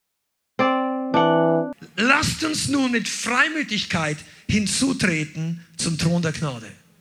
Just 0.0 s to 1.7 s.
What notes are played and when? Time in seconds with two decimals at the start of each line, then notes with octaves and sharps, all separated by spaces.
0.59 C4 D5
1.14 E3 D4 F#5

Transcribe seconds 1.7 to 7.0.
Lasst uns nun mit Freimütigkeit hinzutreten zum Thron der Gnade.